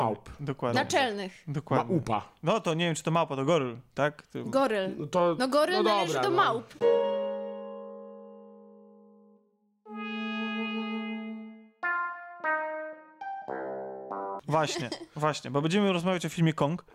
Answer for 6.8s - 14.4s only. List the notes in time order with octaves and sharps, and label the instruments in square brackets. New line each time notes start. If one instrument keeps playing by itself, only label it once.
[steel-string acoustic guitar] G#3 A#4 C#5
[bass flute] A3 [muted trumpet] G#4
[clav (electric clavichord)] F4
D#4
G5
C2
G2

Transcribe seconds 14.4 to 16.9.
Właśnie, właśnie, bo będziemy rozmawiać o filmie Kong.